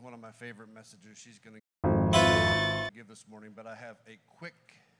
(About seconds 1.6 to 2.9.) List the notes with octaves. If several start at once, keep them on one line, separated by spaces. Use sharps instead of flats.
G#1 F2
E4 F4 B4 C#6 A6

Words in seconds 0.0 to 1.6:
one of my favorite messages she's going to